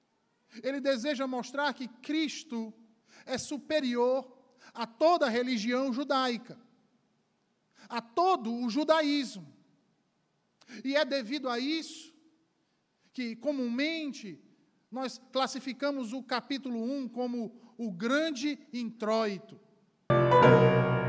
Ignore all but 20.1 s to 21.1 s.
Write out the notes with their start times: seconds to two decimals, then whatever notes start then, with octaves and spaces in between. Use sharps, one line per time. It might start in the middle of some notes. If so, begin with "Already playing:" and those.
Already playing: C2 C3 F3 D5
20.31 B4
20.41 C2 B2 F#3 A#4